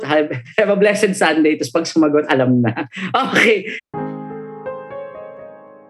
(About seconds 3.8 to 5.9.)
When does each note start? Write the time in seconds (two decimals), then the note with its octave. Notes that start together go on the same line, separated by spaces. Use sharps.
3.94 D#3 G#3 C4 G#4
4.30 A4
4.66 C5
4.90 C#5
5.15 D#5
5.39 D#5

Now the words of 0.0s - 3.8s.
Have, have a blessed Sunday. Tapos pag sumagot, alam na. Okay,